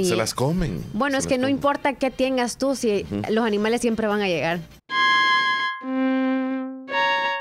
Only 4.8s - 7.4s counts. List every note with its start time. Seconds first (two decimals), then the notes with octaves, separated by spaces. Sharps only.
4.92 C6 G#6
5.85 C4
6.90 C#5 A#5